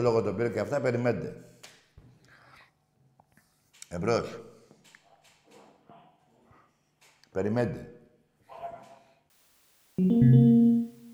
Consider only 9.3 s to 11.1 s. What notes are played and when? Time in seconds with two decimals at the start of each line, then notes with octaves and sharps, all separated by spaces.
9.98 F#3
10.10 A#3
10.21 C3
10.33 A#3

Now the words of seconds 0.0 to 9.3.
λόγο τον πήρε και αυτά, περιμένετε. Εμπρός. Περιμένετε.